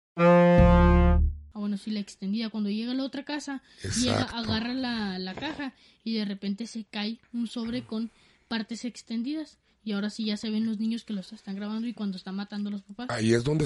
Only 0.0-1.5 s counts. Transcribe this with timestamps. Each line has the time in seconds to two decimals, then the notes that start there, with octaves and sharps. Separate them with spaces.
0.19 F3
0.58 D1